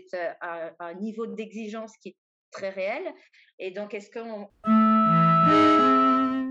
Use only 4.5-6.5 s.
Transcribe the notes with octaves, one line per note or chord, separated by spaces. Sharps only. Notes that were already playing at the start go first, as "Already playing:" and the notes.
A3 E5
E3
D#4 G#4
C4